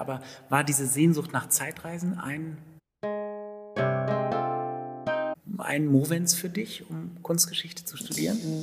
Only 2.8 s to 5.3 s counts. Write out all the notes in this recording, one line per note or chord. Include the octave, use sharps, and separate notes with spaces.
G#3
G2 C3 D4 C#5
G#3 C4
C4 F4 G4 A4
C4 D#4 G5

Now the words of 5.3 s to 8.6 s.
ein Movens für dich, um Kunstgeschichte zu studieren?